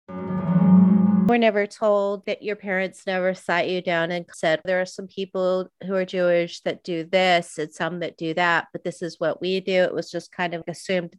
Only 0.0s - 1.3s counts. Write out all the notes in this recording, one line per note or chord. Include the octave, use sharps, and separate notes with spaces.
F#2
G#2
D#2 D#3
E2 E3
F#2 F#3
G#2 G#3
F#2 F#3
G#2 G#3
F#3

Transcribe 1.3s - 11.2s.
were never told that your parents never sat you down and said, There are some people who are Jewish that do this and some that do that, but this is what we do. It was just kind of assumed